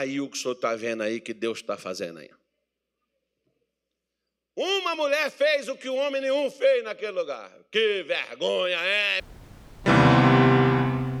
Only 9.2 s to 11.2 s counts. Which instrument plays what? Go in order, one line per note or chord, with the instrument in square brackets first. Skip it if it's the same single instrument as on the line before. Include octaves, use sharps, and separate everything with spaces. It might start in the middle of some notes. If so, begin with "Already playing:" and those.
[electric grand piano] D#2 E3 G3 [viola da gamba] C3 B3